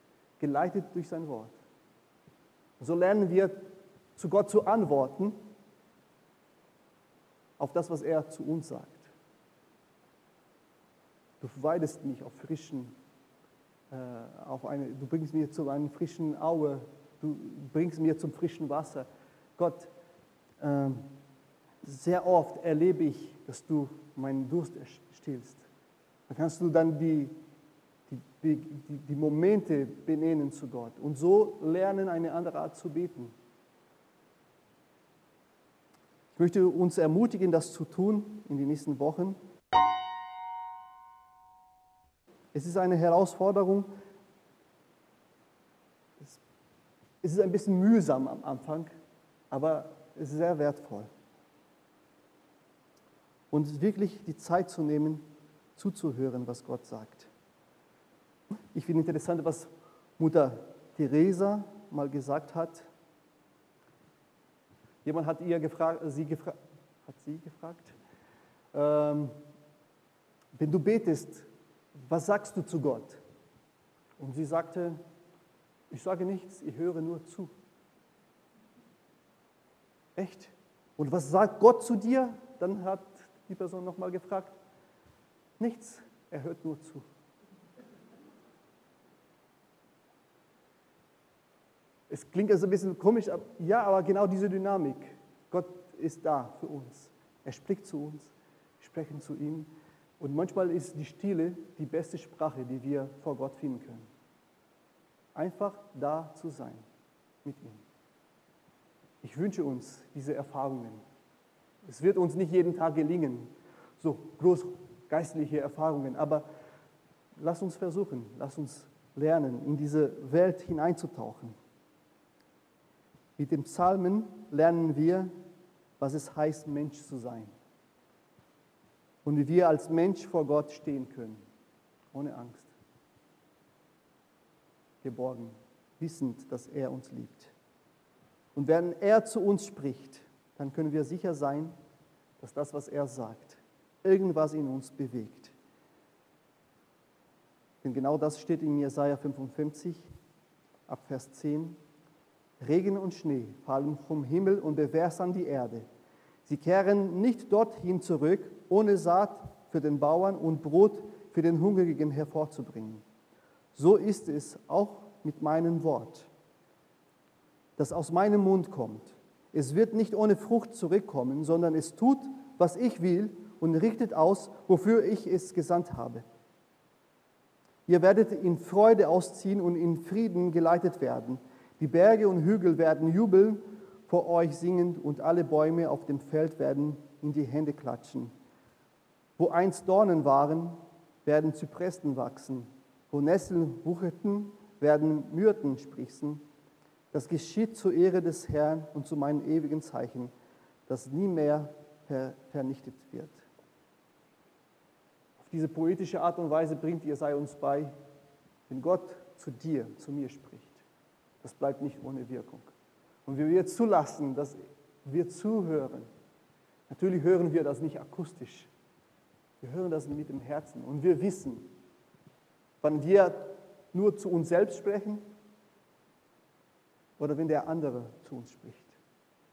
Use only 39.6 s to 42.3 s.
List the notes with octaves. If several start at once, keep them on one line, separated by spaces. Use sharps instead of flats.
F#5 A#5 C6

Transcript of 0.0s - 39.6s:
geleitet durch sein Wort. Und so lernen wir zu Gott zu antworten, auf das, was er zu uns sagt. Du weidest mich auf frischen, äh, auf eine, du bringst mir zu einem frischen Aue, du bringst mir zum frischen Wasser. Gott, äh, sehr oft erlebe ich, dass du meinen Durst stillst. Da kannst du dann die, die, die, die Momente benennen zu Gott und so lernen, eine andere Art zu beten. Ich möchte uns ermutigen, das zu tun in den nächsten Wochen.